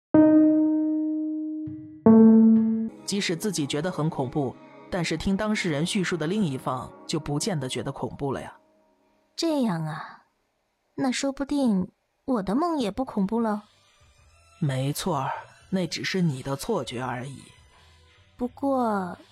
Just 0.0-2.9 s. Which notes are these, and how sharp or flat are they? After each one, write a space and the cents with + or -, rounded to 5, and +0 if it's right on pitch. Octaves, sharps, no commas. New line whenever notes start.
D#4 -10
A3 +25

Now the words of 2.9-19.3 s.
即使自己觉得很恐怖，但是听当事人叙述的另一方就不见得觉得恐怖了呀。这样啊，那说不定我的梦也不恐怖了。没错，那只是你的错觉而已。不过